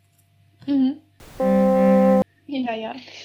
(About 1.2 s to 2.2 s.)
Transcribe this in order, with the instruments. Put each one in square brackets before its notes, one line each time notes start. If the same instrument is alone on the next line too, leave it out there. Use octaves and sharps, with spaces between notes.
[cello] G3 [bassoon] C4
[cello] G3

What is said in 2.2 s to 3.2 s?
Ja, ja.